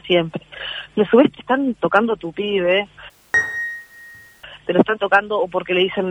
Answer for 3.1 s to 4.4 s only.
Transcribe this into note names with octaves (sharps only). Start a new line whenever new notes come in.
A#6